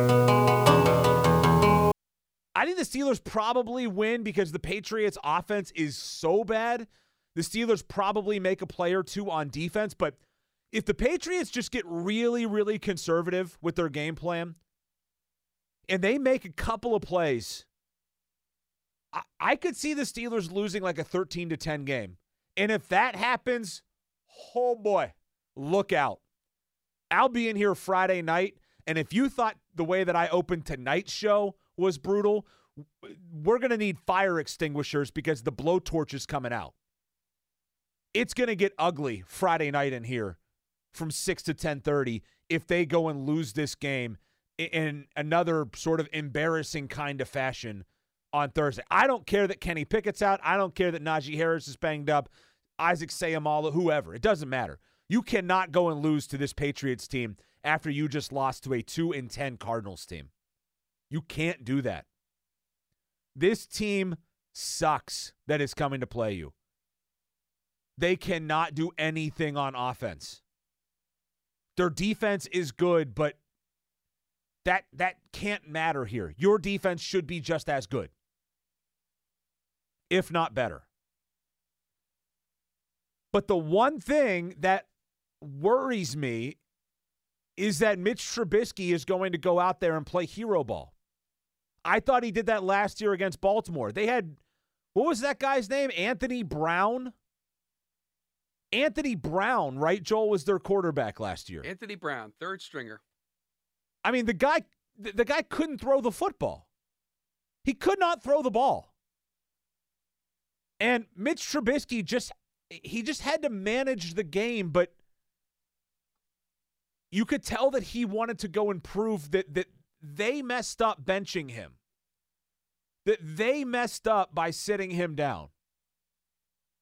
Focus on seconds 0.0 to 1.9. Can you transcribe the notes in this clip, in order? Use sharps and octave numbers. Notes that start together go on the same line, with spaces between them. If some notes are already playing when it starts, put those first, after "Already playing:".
Already playing: B2
B3
G#3
B3
E2 D4
B2
B3
E2
E2
G#3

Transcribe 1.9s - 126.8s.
I think the Steelers probably win because the Patriots offense is so bad. The Steelers probably make a play or two on defense, but if the Patriots just get really really conservative with their game plan and they make a couple of plays, I, I could see the Steelers losing like a 13 to 10 game. And if that happens, oh boy, look out. I'll be in here Friday night. And if you thought the way that I opened tonight's show was brutal, we're going to need fire extinguishers because the blowtorch is coming out. It's going to get ugly Friday night in here from 6 to 10:30 if they go and lose this game in another sort of embarrassing kind of fashion on Thursday. I don't care that Kenny Pickett's out. I don't care that Najee Harris is banged up. Isaac Seumalo, whoever. It doesn't matter. You cannot go and lose to this Patriots team after you just lost to a 2 and 10 Cardinals team. You can't do that. This team sucks that is coming to play you. They cannot do anything on offense. Their defense is good, but That that can't matter here. Your defense should be just as good, if not better. But the one thing that worries me is that Mitch Trubisky is going to go out there and play hero ball. I thought he did that last year against Baltimore. They had what was that guy's name? Anthony Brown. Anthony Brown, right? Joel was their quarterback last year. Anthony Brown, third stringer. I mean, the guy the, guy couldn't throw the football. He could not throw the ball. And Mitch Trubisky just he just had to manage the game, but you could tell that he wanted to go and prove that that they messed up benching him. That they messed up by sitting him down.